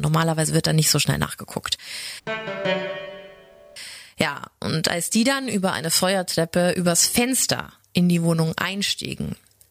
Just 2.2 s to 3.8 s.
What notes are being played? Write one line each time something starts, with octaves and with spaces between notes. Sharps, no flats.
A3
G3
F#3